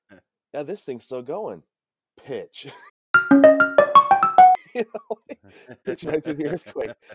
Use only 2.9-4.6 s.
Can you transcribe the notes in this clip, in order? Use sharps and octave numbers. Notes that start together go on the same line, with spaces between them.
F6
C#4
D#5
F6
D5
C#6
G5
E6
F#5